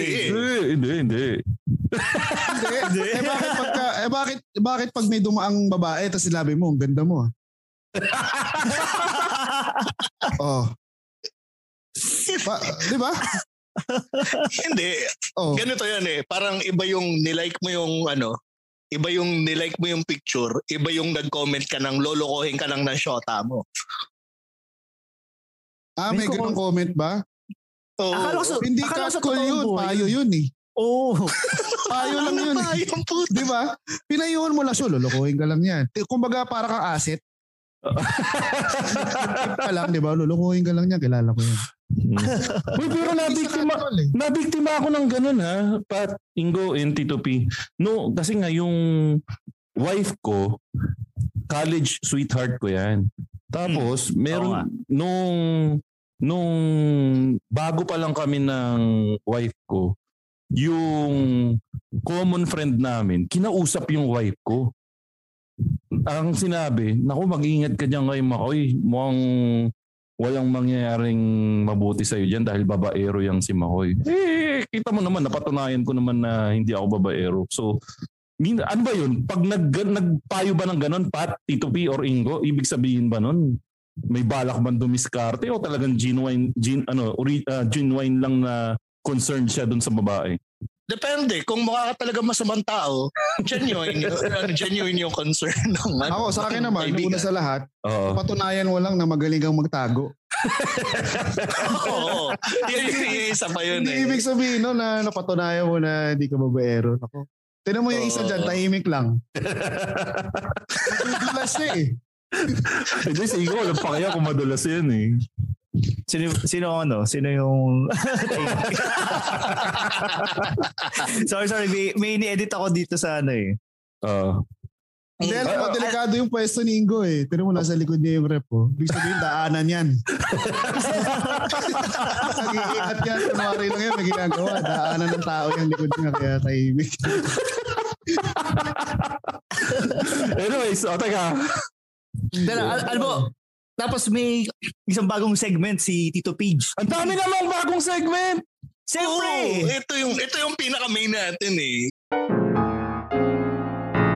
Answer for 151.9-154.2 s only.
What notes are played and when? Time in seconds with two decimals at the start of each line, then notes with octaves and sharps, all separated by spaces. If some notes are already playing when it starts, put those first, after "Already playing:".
152.12 D4 A#4 B4 F#5
152.29 A#2 C#3 F3 F#3 G#3 A3
152.55 D#2 A2 G#5 D#6
153.11 A#1 C4 C#4 G#4 F5
153.94 A#1 A2 C#3 D#6